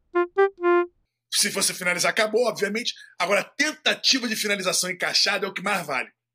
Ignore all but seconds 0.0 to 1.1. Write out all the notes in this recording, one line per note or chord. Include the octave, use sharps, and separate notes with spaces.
F4
G4
F4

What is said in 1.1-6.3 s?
Se você finalizar, acabou, obviamente. Agora, tentativa de finalização encaixada é o que mais vale.